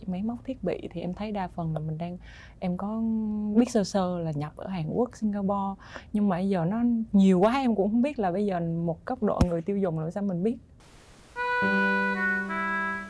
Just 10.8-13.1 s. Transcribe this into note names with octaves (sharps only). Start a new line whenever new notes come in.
B4
G3
F#4
E4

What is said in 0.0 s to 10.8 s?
Máy móc thiết bị thì em thấy đa phần là mình đang em có biết sơ sơ là nhập ở Hàn Quốc Singapore nhưng mà bây giờ nó nhiều quá em cũng không biết là bây giờ một cấp độ người tiêu dùng làm sao mình biết